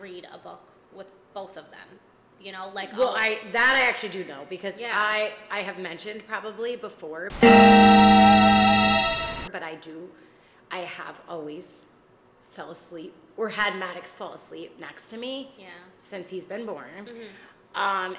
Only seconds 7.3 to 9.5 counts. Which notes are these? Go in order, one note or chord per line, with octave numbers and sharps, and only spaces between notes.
G#2 A#3 E5 G5 A#5 E6